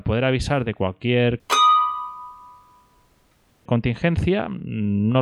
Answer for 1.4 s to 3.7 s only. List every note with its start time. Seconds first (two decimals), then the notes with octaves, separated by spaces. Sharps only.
1.50 B5 D6 D#6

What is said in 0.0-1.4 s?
poder avisar de cualquier